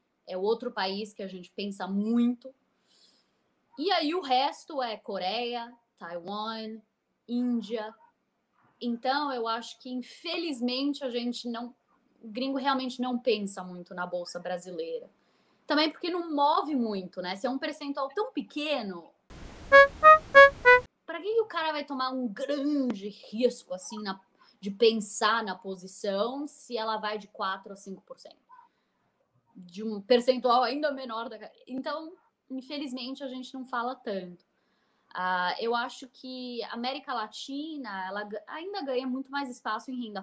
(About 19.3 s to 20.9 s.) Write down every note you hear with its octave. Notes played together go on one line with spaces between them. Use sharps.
C#5
D#5
C#5
B4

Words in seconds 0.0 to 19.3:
É outro país que a gente pensa muito. E aí o resto é Coreia, Taiwan, Índia. Então, eu acho que infelizmente a gente não o gringo realmente não pensa muito na bolsa brasileira. Também porque não move muito, né? Se é um percentual tão pequeno,